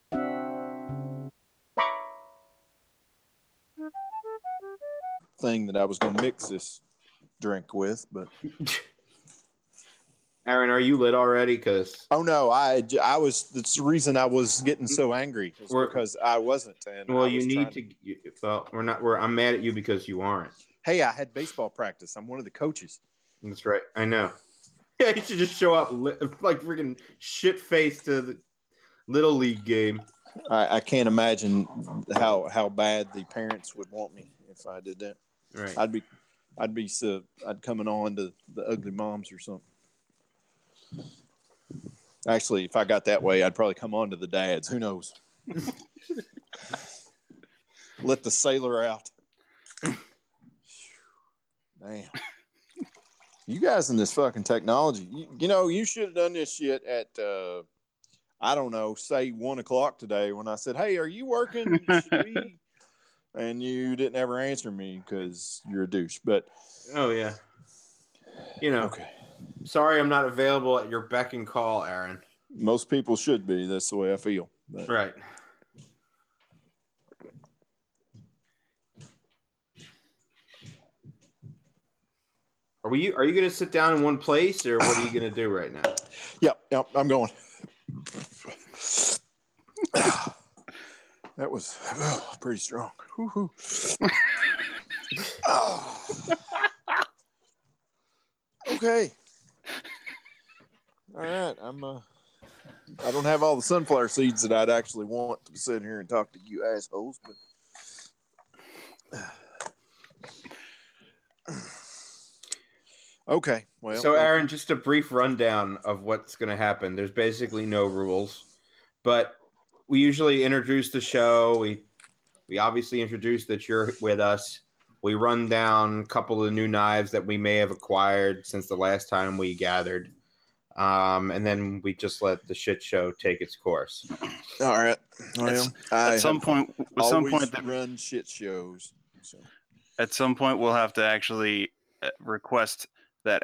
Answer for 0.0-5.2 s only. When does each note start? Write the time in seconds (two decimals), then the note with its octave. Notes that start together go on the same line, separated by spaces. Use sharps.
0.12 C4 D4 F#4 E5 F#5
0.89 C#3
1.77 C#5 E5 A#5 B5 C#6 D6
3.78 D#4
3.94 G5
4.11 A5
4.24 A4
4.44 F#5
4.61 G4
4.81 D5
5.02 F#5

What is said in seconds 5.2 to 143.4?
thing that I was going to mix this drink with, but Aaron, are you lit already? Because Oh no, I I was. That's the reason I was getting so angry was because I wasn't. And well, I you need to. You, well, we're not. We're. I'm mad at you because you aren't. Hey, I had baseball practice. I'm one of the coaches. That's right. I know. Yeah, you should just show up lit, like freaking shit faced to the little league game. I, I can't imagine how how bad the parents would want me if I did that. Right. I'd be, I'd be so I'd coming on to the ugly moms or something. Actually, if I got that way, I'd probably come on to the dads. Who knows? Let the sailor out. Damn. You guys in this fucking technology, you, you know, you should have done this shit at, uh, I don't know, say one o'clock today when I said, Hey, are you working? And you didn't ever answer me because you're a douche. But Oh yeah. You know, okay. Sorry I'm not available at your beck and call, Aaron. Most people should be. That's the way I feel. But Right. Are we? Are you going to sit down in one place, or what are you going to do right now? Yep, yep, I'm going. That was oh, pretty strong. Oh. Okay. All right. I'm uh I don't have all the sunflower seeds that I'd actually want to sit here and talk to you assholes, but Okay. Well so, Aaron, just a brief rundown of what's going to happen. There's basically no rules, but we usually introduce the show. We we obviously introduce that you're with us. We run down a couple of new knives that we may have acquired since the last time we gathered, um, and then we just let the shit show take its course. all right. Well, At some point, at some point, that, run shit shows. So at some point, we'll have to actually uh, request that